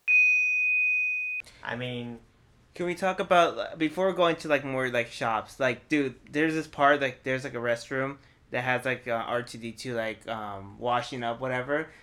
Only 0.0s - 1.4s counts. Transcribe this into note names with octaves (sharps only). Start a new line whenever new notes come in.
D#7